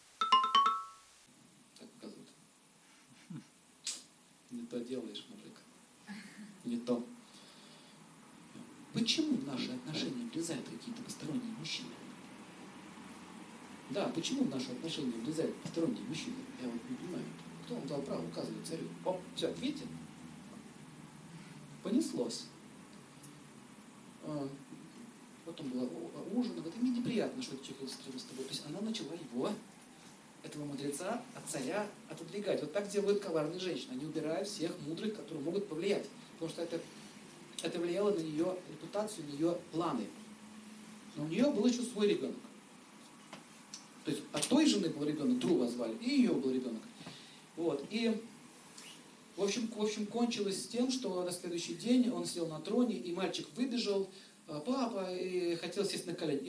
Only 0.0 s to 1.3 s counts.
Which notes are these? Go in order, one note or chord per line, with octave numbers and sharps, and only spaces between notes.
E6
C6
E6
C#6
E6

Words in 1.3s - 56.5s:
так показывают. Не то делаешь, мужик. Не то. Почему в наши отношения влезают какие-то посторонние мужчины? Да, почему в наши отношения влезают посторонние мужчины? Я вот не понимаю. Кто вам дал право указывать царю? О, все, видите? Понеслось. А, потом было ужин, вот мне неприятно, что человек встретил с тобой. То есть она начала его, этого мудреца, от царя отодвигать. Вот так делают коварные женщины. Они убирают всех мудрых, которые могут повлиять. Потому что это, это влияло на ее репутацию, на ее планы. Но у нее был еще свой ребенок. То есть от той жены был ребенок, Друга звали, и ее был ребенок. Вот. И, в общем, в общем, кончилось с тем, что на следующий день он сел на троне, и мальчик выбежал, «А, папа, и хотел сесть на колени.